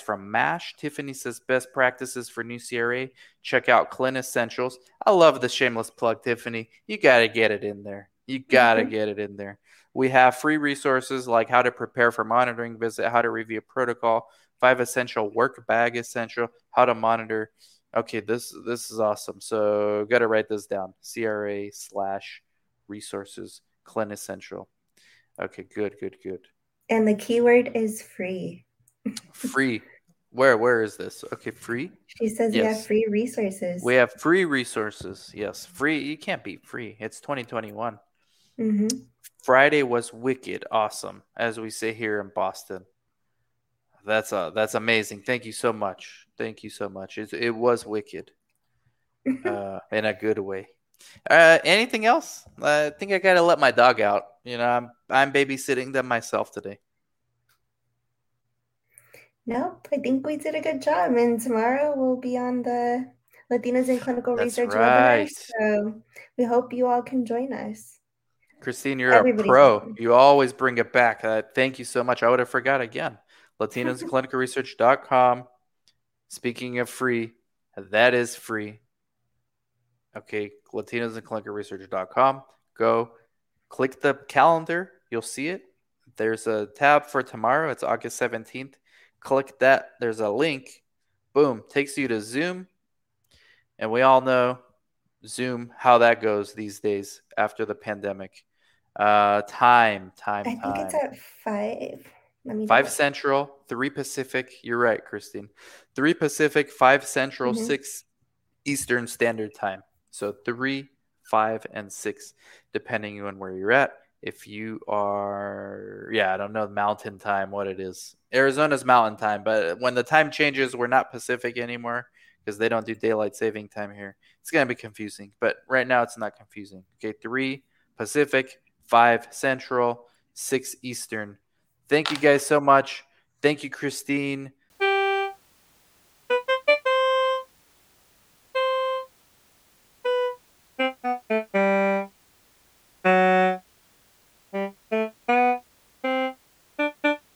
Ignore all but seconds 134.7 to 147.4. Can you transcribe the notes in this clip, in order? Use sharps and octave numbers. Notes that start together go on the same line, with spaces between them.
G4
B4
C5
D5
C5
C5
B4
C4
B3
A3
G3
F#3
G3
A3
B3
C4
D4
D4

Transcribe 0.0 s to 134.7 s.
from MASH. Tiffany says best practices for new CRA. Check out Clin Essentials. I love the shameless plug, Tiffany. You got to get it in there. You got to get it in there. We have free resources like how to prepare for monitoring visit, how to review protocol, five essential work bag essential, how to monitor. Okay, this this is awesome. So got to write this down. CRA slash resources Clin Essential. Okay, good, good, good. And the keyword is free. free. Where where is this? Okay, free. She says yes. we have free resources. We have free resources. Yes, free. You can't beat free. It's 2021. Mm-hmm. Friday was wicked awesome, as we say here in Boston. That's uh that's amazing. Thank you so much. Thank you so much. It, it was wicked, uh, in a good way. Uh, anything else? I think I gotta let my dog out. You know, I'm I'm babysitting them myself today. Nope, I think we did a good job. And tomorrow we'll be on the Latinas in Clinical That's Research right. webinar. So we hope you all can join us. Christine, you're a pro. You always bring it back. Uh, thank you so much. I would have forgot again. LatinosClinicalResearch.com. Speaking of free, that is free. Okay, LatinosClinicalResearch.com. Go click the calendar. You'll see it. There's a tab for tomorrow. It's August 17th. Click that. There's a link. Boom. Takes you to Zoom. And we all know Zoom, how that goes these days after the pandemic. Uh, time, time, I think it's at five. five Central, three Pacific. You're right, Christine. Three Pacific, five Central, mm-hmm. six Eastern Standard Time. So three, five, and six, depending on where you're at. If you are, yeah, I don't know Mountain Time, what it is. Arizona's Mountain Time, but when the time changes, we're not Pacific anymore because they don't do daylight saving time here. It's gonna be confusing, but right now it's not confusing. Okay, three Pacific, 5 Central, 6 Eastern. Thank you guys so much. Thank you, Christine.